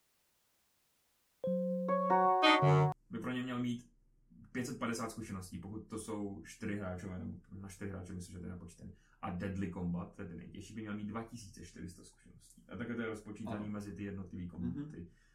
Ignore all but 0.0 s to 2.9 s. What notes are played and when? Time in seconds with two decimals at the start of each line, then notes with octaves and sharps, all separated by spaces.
1.44 F#3 C5
1.88 C#5
2.10 F#4 A#5
2.43 D4 D#4
2.62 F#2 D3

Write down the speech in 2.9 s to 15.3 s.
by pro ně měl mít 550 zkušeností, pokud to jsou 4 hráčové, nebo na 4 hráče myslím, že to je napočtený. A Deadly Combat, ten nejtěžší, by měl mít 2400 zkušeností. A takhle to je rozpočítaný Ano. mezi ty jednotlivý kombaty.